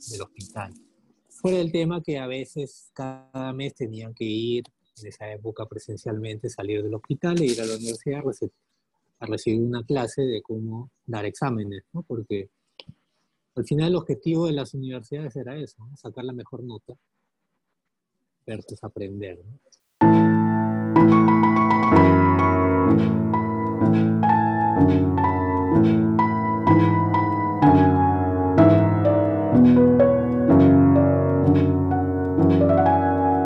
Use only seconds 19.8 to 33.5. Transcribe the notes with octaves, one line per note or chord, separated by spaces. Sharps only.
A2 E3 A5
A2 E3 B5
C#6
B5
B5
C#6
B5
C#6
F#2 E3 B5
C#6
A2 E3
B5
A2 E3
G#5
A5
F#2 D3
A5
B5
A2 E3
B5
G#2 E3 B5
B5
F#2 D3 G#5
G#2 E3 E5
D5
E2 B2
B4
C#5
F#2 C#3 E3
D5
F#2 D3
F#5
F#2 E3
D5
E5
F#5
G#5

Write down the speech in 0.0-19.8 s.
del hospital. Fuera el tema que a veces cada mes tenían que ir, en esa época presencialmente, salir del hospital e ir a la universidad a recibir una clase de cómo dar exámenes, ¿no? porque al final el objetivo de las universidades era eso, sacar la mejor nota versus aprender.